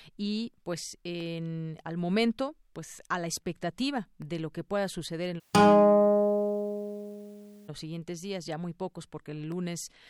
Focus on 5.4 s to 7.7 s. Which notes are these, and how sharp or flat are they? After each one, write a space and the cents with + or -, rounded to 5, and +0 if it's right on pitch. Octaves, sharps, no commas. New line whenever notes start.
G#3 -10